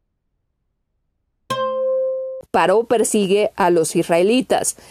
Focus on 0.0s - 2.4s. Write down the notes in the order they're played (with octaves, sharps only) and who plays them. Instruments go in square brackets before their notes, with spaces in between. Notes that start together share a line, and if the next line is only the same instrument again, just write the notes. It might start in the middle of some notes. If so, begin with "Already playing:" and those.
[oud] C5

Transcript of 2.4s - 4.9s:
Paró persigue a los israelitas.